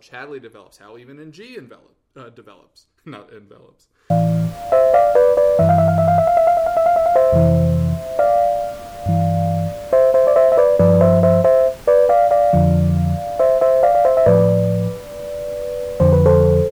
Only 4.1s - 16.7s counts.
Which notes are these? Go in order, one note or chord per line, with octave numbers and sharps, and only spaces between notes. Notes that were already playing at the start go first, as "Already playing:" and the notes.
Already playing: A2 E3 D5 F5
C5 E5
D5 F5
B4 D5
B4 D5
G2 E3 E5
F5
E5
F5
E5
F5
E5
F5
E5
F5
E5
F5
E5
F5
E5
F5
C5 E5
F2 C3 E3
D5 F5
G2 E3
C5 E5
C5 E5
D5
C5 E5
E5
B4 D5
G2 F3 B4 D5
C5 E5
C5 E5
C5 E5
B4 D5
D5 F5
D5 F5
F2 D3 F3
C5 E5
C5 E5
D5 F5
D5
C5 E5
E5
A2 F3 B4 D5
F2 D3 F3 C5
B4
A4 C5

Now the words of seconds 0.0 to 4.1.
Chadli develops, how even N'Jie envelop, uh, develops, not envelops.